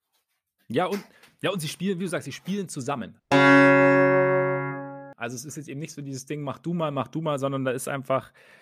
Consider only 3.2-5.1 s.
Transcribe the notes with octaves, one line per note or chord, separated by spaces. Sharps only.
C#3 F#3